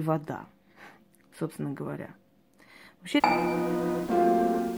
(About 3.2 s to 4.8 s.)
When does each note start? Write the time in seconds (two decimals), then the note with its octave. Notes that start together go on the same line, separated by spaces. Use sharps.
3.24 F3 B3 D#4 G#5
4.09 F#3 A3 A#3 C4 F4 G4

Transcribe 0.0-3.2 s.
вода, собственно говоря. Вообще